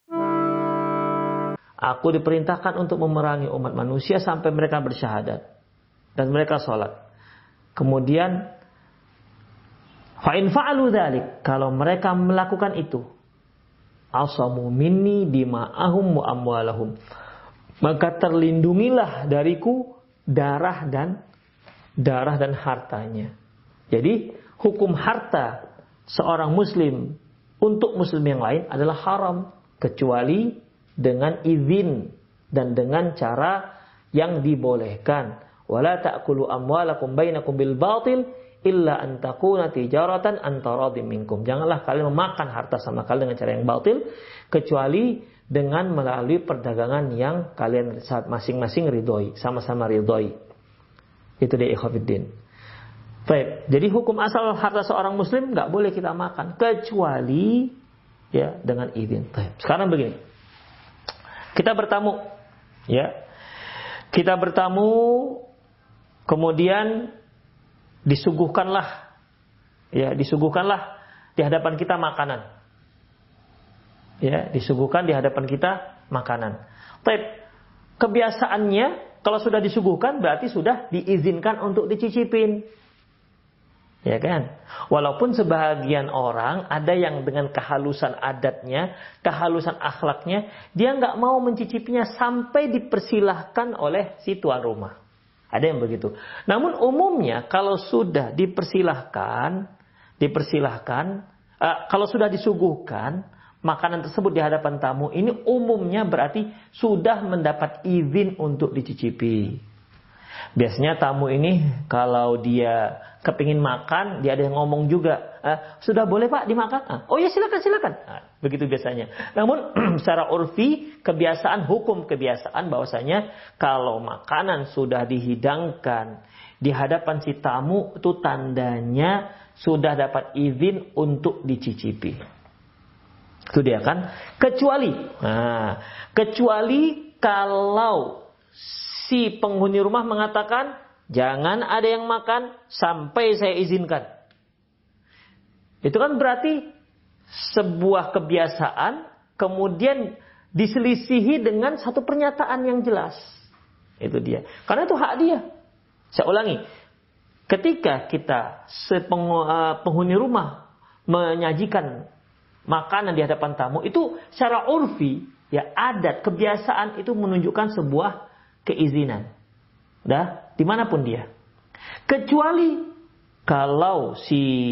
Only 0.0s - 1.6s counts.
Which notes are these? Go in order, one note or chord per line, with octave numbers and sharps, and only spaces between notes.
D3 G3 E4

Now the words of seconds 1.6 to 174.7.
Aku diperintahkan untuk memerangi umat manusia sampai mereka bersyahadat dan mereka sholat. Kemudian fa in fa'alu dzalik, kalau mereka melakukan itu, asamu minni dima'ahum wa amwalahum. Maka terlindungilah dariku darah dan darah dan hartanya. Jadi hukum harta seorang muslim untuk muslim yang lain adalah haram kecuali dengan izin dan dengan cara yang dibolehkan. Wala ta'kulu amwalakum bainakum bil batil illa an takuna tijaratan antara minkum. Janganlah kalian memakan harta sama kalian dengan cara yang batil kecuali dengan melalui perdagangan yang kalian masing-masing ridhoi, sama-sama ridhoi. Itu dia ikhwafiddin. Baik, jadi hukum asal harta seorang muslim nggak boleh kita makan kecuali ya dengan izin. Baik. Sekarang begini. Kita bertamu ya. Kita bertamu kemudian disuguhkanlah ya, disuguhkanlah di hadapan kita makanan. Ya, disuguhkan di hadapan kita makanan. Baik. Kebiasaannya kalau sudah disuguhkan berarti sudah diizinkan untuk dicicipin. Ya kan? Walaupun sebagian orang ada yang dengan kehalusan adatnya, kehalusan akhlaknya, dia nggak mau mencicipinya sampai dipersilahkan oleh si tuan rumah. Ada yang begitu. Namun umumnya kalau sudah dipersilahkan, dipersilahkan, uh, kalau sudah disuguhkan, makanan tersebut di hadapan tamu ini umumnya berarti sudah mendapat izin untuk dicicipi. Biasanya tamu ini kalau dia kepingin makan, dia ada yang ngomong juga, ah, sudah boleh pak dimakan? Ah, oh ya silakan silakan. Nah, begitu biasanya. Namun secara urfi kebiasaan hukum kebiasaan bahwasanya kalau makanan sudah dihidangkan di hadapan si tamu itu tandanya sudah dapat izin untuk dicicipi. Itu dia kan. Kecuali, nah, kecuali kalau si penghuni rumah mengatakan jangan ada yang makan sampai saya izinkan. Itu kan berarti sebuah kebiasaan kemudian diselisihi dengan satu pernyataan yang jelas. Itu dia. Karena itu hak dia. Saya ulangi. Ketika kita eh, penghuni rumah menyajikan makanan di hadapan tamu, itu secara urfi, ya adat, kebiasaan itu menunjukkan sebuah keizinan. Dah, di mana pun dia. Kecuali kalau si